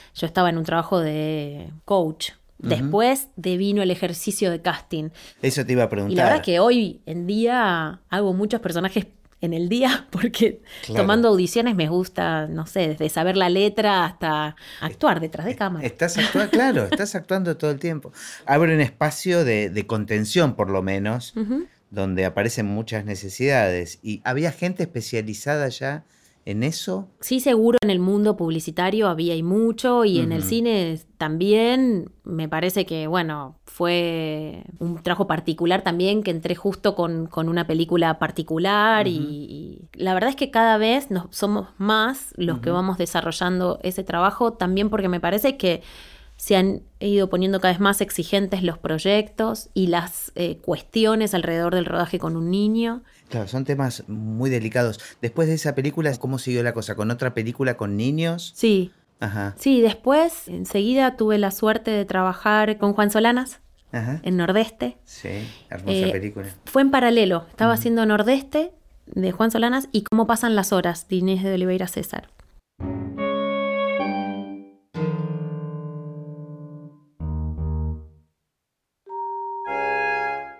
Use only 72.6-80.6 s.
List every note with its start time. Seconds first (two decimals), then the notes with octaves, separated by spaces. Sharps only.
72.80 C#2 F#2 A2 F#3
73.18 G#3 C#5
73.99 G2 G5
74.94 D3 D#3 F3
77.20 D#2
77.58 D#2
79.06 G4 A#5
79.66 C#2 F5 G#5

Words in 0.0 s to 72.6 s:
yo estaba en un trabajo de coach. Después de vino el ejercicio de casting. Eso te iba a preguntar. Y la verdad es que hoy en día hago muchos personajes en el día porque Claro. tomando audiciones me gusta, no sé, desde saber la letra hasta actuar detrás de cámara. Estás actuando, claro, estás actuando todo el tiempo. Abre un espacio de, de contención, por lo menos, donde aparecen muchas necesidades. ¿Y había gente especializada ya en eso? Sí, seguro en el mundo publicitario había y mucho, y en el cine también. Me parece que, bueno, fue un trabajo particular también, que entré justo con, con una película particular, y, y la verdad es que cada vez nos, somos más los que vamos desarrollando ese trabajo, también porque me parece que se han ido poniendo cada vez más exigentes los proyectos y las eh, cuestiones alrededor del rodaje con un niño. Claro, son temas muy delicados. Después de esa película, ¿cómo siguió la cosa? ¿Con otra película con niños? Sí, Ajá. Sí, después, enseguida tuve la suerte de trabajar con Juan Solanas Ajá. en Nordeste. Sí, hermosa Eh, película. Fue en paralelo, estaba haciendo Nordeste de Juan Solanas y cómo pasan las horas de Inés de Oliveira César,